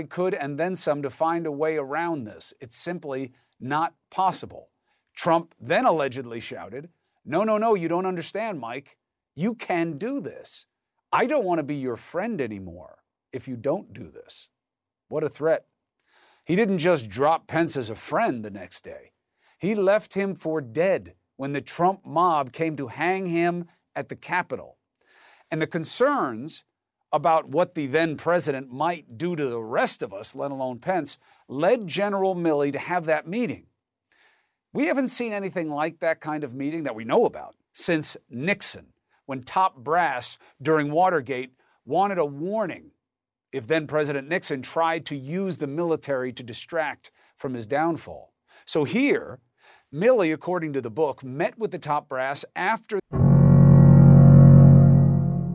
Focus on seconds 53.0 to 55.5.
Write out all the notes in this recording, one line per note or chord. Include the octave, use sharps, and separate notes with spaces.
F#1 F3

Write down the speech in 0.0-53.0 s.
could and then some to find a way around this. It's simply not possible. Trump then allegedly shouted, No, no, no, you don't understand, Mike. You can do this. I don't want to be your friend anymore if you don't do this. What a threat. He didn't just drop Pence as a friend the next day, he left him for dead when the Trump mob came to hang him at the Capitol. And the concerns about what the then president might do to the rest of us, let alone Pence, led General Milley to have that meeting. We haven't seen anything like that kind of meeting that we know about since Nixon when top brass during Watergate wanted a warning if then President Nixon tried to use the military to distract from his downfall. So here, Milley, according to the book, met with the top brass after